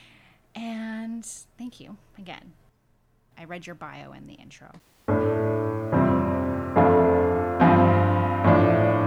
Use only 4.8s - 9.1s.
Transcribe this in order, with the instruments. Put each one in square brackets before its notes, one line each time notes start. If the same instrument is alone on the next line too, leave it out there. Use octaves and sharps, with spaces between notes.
[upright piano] A2 A3 D4
F2 C3 G3 C4
F2 F3 A3 D4 F4
G2 F3 C4
A2 F3 D4